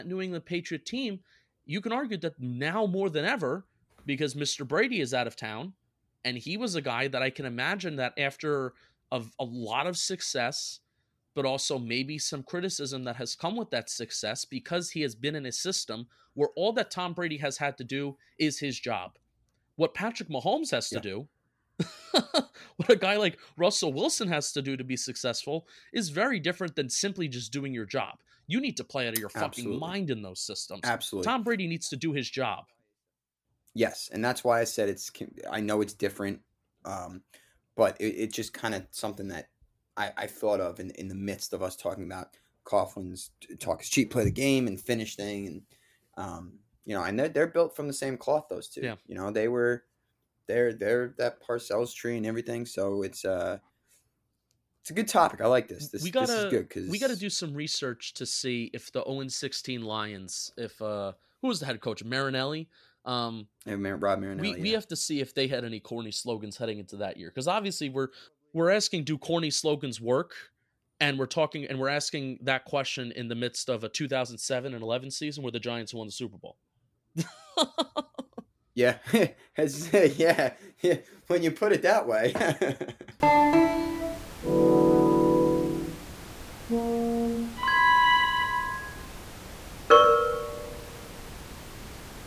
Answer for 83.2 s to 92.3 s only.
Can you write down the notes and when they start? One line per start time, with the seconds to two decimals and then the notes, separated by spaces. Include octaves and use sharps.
83.23 D4
83.53 E4
84.44 D3 E3 F#3 B3
86.69 A#3
87.63 B5 C6 G#6
89.90 A#4 B4 D5 C#6